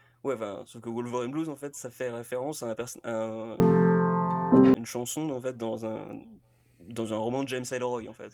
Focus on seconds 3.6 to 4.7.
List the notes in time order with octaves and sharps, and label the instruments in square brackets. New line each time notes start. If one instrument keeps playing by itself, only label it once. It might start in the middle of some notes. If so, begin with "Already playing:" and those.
Already playing: [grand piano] C3 F3 A3
C3 G3 C4